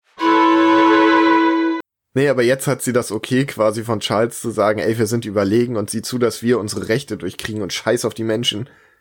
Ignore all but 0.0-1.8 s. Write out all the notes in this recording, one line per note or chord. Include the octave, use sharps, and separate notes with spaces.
E4 A4 B4 C#5 C6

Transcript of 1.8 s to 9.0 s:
Nee, aber jetzt hat sie das okay quasi von Charles zu sagen, ey, wir sind überlegen und sieh zu, dass wir unsere Rechte durchkriegen und scheiß auf die Menschen.